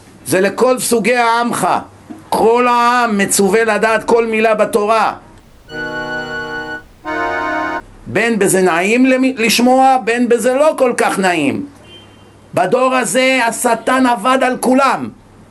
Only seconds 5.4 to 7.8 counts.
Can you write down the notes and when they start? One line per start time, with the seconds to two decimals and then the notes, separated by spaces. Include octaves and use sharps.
5.69 B2 D#3 F#6
7.05 F#2 D#4 F4 F#5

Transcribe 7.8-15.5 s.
בין בזה נעים לשמוע, בין בזה לא כל כך נעים. בדור הזה השטן עבד על כולם.